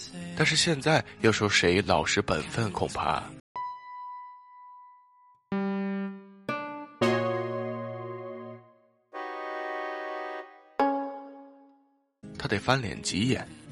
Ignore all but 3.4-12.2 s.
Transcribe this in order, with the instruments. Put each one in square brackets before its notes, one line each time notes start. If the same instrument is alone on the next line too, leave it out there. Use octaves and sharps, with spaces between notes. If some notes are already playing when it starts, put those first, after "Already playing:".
[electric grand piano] B5
G3
[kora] D4
[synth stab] A#2 F#4 C#5 D#5 C6
[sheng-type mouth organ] D#4 F#4 G4 B4 C#5 D#5
[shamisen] C#4